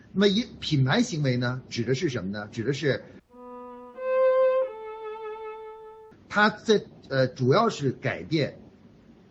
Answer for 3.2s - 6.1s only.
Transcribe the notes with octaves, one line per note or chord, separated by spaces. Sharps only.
B3
C5
A4